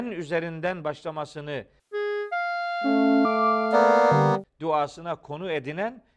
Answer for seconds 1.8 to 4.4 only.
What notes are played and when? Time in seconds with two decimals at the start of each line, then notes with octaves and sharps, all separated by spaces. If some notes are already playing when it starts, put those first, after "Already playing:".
1.93 G#4
2.33 F5
2.84 A3 C#4
3.25 D6
3.72 A#3 B3 D5
4.11 D3 G3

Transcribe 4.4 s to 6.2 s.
duasına konu edinen